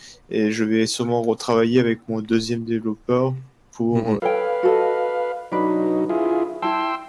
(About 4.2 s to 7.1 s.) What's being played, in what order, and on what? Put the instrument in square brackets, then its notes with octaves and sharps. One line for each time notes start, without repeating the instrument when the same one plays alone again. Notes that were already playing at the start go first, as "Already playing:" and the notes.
[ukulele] A4 C#5 G5 [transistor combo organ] B4 F5
[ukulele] F#4 A4 D#5
[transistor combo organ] F#3 D#4 [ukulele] D4 B4
[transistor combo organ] E4 F4 G#4
[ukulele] E4 A5 [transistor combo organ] G5 C6 E6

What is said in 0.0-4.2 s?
et je vais sûrement retravailler avec mon deuxième développeur pour -hmm.